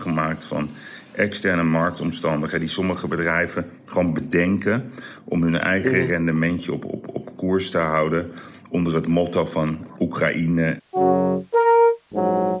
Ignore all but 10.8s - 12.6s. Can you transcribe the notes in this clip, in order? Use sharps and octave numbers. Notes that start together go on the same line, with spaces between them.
F#2 C#3 F#3 F#4
A#4
A#1 G#2 F#3